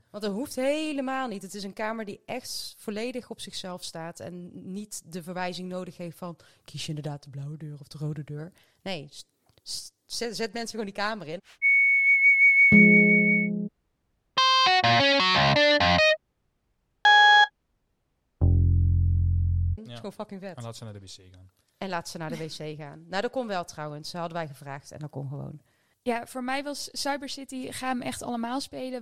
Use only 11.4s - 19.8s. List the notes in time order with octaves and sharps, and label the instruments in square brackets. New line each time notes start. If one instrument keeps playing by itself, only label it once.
[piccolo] C#7
[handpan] F3 G#3
[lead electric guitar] C5
F#4
A#2
C#4
F#3
C#2
D4
F2
D#5
[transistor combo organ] G#5
[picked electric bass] F1